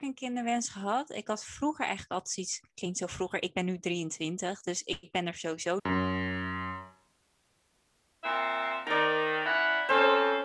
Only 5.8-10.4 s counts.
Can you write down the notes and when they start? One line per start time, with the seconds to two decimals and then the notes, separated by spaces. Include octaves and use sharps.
5.85 F#2
8.23 A#2 C4 E5
8.87 D#3 D5 A#5
9.44 C#4 E4 F#5
9.89 F2 C#4 A4 C5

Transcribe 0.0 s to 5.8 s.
een kinderwens gehad. Ik had vroeger eigenlijk altijd iets, klinkt zo vroeger, ik ben nu 23, dus ik ben er sowieso